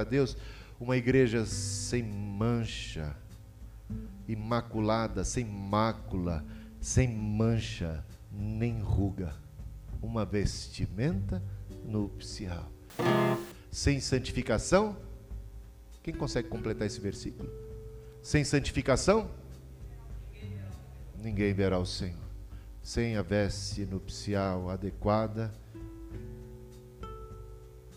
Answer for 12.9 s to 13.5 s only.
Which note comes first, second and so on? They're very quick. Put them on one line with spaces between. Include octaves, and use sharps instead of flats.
E3 F3 C3 G#3